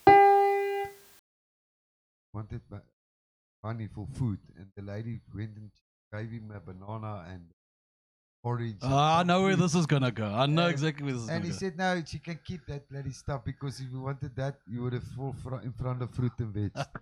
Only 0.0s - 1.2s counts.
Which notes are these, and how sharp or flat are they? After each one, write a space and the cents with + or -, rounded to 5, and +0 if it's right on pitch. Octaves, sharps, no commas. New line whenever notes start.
G4 +30